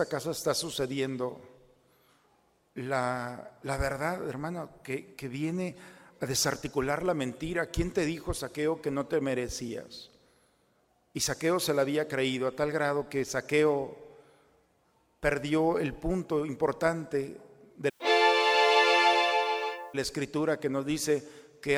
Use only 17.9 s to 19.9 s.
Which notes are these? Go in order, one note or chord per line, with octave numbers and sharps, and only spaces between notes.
F4 A4 C5 D5 F5 A5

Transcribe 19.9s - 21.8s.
la escritura que nos dice que